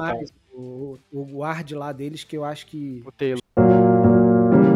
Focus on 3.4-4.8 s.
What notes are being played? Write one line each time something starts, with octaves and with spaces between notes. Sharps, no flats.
A#2 F#3 A#3
A#2 F#3 A#3
C#3 E3 G3 A#3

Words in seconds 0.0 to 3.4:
mais o, o guard lá deles que eu acho que O Taylor.